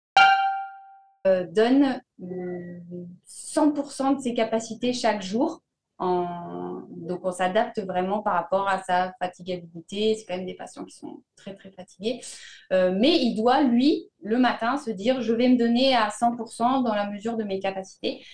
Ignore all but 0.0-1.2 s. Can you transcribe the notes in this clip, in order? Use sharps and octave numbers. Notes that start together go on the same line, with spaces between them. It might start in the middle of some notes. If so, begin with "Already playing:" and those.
G5 F6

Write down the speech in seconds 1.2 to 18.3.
donne 100% de ses capacités chaque jour donc, on s'adapte vraiment par rapport à sa fatigabilité. C'est quand même des patients qui sont très, très fatigués. Euh, mais il doit, lui, le matin, se dire, je vais me donner à 100% dans la mesure de mes capacités.